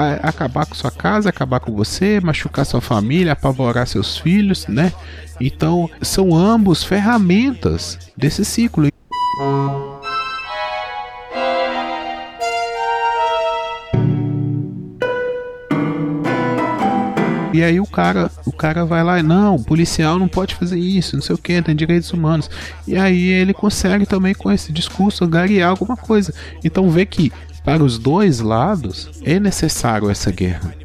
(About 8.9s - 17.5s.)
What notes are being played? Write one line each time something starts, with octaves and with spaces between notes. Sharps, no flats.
B5
C#3
C6 E6 G6
D#5 F#5 G#5 B5 C#6
B4
B3 E4 G4 C5 E5 F5
D#5 F5 G5 A#5
A#4 F5
G5 A#5
E5
A#2 D3 F#3
B4
A2 D#3 E3 D4
B1 B3 C4 E4 F4 B4
D#4 E5 B5
G2 G#3 B3 E4 F5 G5
E3 F3 G3 A#3 E4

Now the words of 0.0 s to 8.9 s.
acabar com sua casa, acabar com você, machucar sua família, apavorar seus filhos, né? Então, são ambos ferramentas desse ciclo.